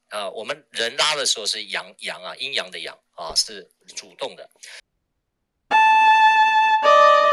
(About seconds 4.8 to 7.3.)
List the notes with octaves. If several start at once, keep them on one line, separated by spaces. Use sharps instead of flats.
A5
D5 D#5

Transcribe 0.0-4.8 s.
啊、呃，我们人拉的时候是阳阳啊，阴阳的阳啊，是主动的。